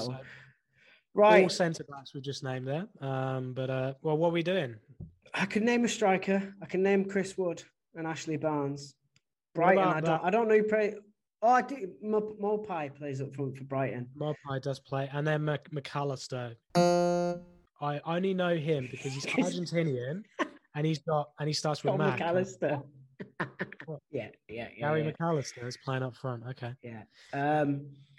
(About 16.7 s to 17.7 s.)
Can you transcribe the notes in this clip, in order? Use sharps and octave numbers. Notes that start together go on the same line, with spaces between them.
F3